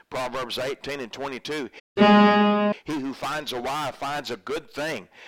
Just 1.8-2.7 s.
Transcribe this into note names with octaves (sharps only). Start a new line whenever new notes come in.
G#3